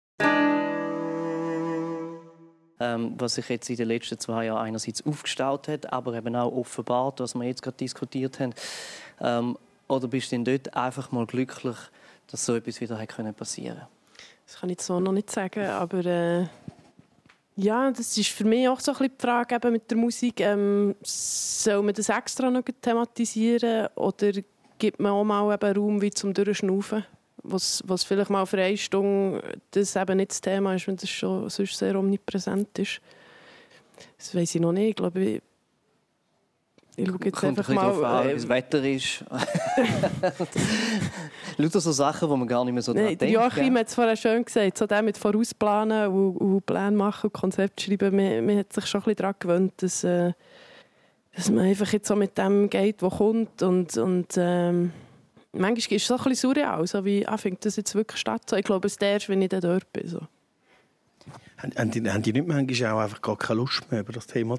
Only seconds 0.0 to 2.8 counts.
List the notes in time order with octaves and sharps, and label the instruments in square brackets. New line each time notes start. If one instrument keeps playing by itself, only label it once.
[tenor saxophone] E3 [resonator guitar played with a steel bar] G#3 D4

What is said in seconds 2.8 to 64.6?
ähm, was sich jetzt in den letzten zwei Jahren einerseits aufgestaut hat, aber eben auch offenbart, was wir jetzt gerade diskutiert haben. Ähm, oder bist du denn dort einfach mal glücklich, dass so etwas wieder passieren konnte? Das kann ich so noch nicht sagen, aber äh, ja, das ist für mich auch so ein bisschen die Frage eben mit der Musik. Ähm, soll man das extra noch thematisieren oder gibt man auch mal eben Raum wie zum Durchschnaufen? Was, was vielleicht mal für eine Stunde das eben nicht das Thema ist, wenn das schon sonst sehr omnipräsent ist. Das weiß ich noch nicht. Ich glaube, ich schaue jetzt Kommt einfach mal, an, wie das Wetter ist. Lauter so Sachen, die man gar nicht mehr so Nein, denkt. Joachim hat es vorher schön gesagt, so der mit Vorausplanen und, und Pläne machen und Konzept schreiben, man, man, hat sich schon ein bisschen daran gewöhnt, dass, äh, dass man einfach jetzt so mit dem geht, was kommt und, und ähm, manchmal ist es so ein bisschen surreal, so wie, ah, findet das jetzt wirklich statt? So, ich glaube, es ist erst, wenn ich dann dort bin. So. Haben die, haben die nicht manchmal auch einfach gar keine Lust mehr, über das Thema